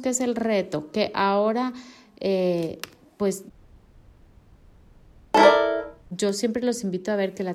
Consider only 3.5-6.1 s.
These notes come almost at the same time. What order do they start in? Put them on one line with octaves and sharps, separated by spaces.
A4 E4 A#4 D5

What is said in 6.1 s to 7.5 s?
yo siempre los invito a ver que la